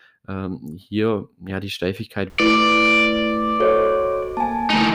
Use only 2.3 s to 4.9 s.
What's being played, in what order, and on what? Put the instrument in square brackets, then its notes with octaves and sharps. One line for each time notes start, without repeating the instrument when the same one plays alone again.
[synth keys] A3 E4 [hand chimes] B4 [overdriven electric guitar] D5
[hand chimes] F#4 C5 C#5 [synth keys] A4 D#5
[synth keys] A#3 [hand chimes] G#5 A5
[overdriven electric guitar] E3 D#4 [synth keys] A3